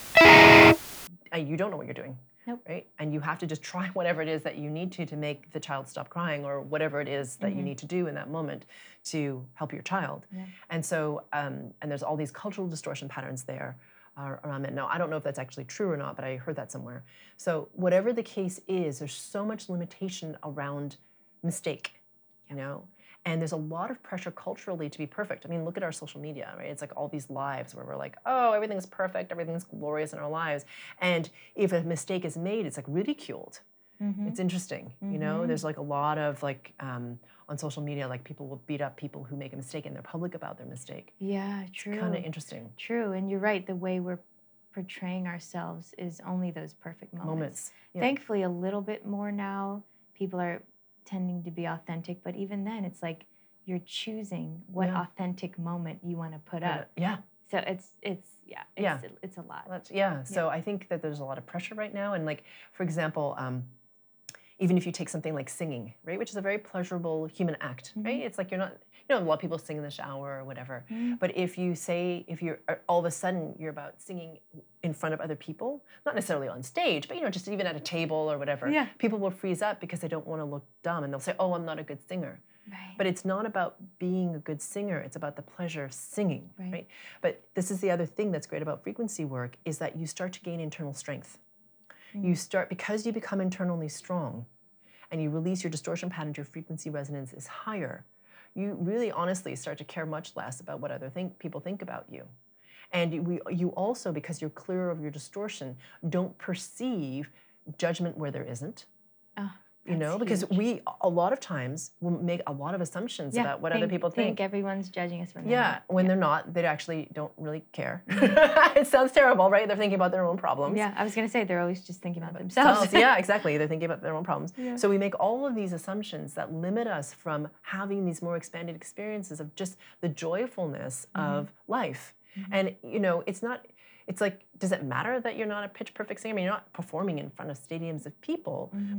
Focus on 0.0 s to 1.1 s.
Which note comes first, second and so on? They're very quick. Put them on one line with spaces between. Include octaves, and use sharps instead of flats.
E5 E4 G#4 A#5 D#5